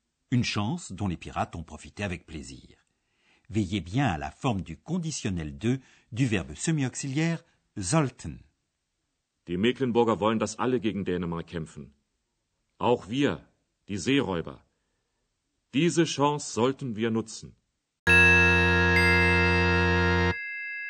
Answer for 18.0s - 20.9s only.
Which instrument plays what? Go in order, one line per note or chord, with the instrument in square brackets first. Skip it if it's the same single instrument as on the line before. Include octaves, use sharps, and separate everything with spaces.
[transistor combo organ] F2 A#4 [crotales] G#6 E7
[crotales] C7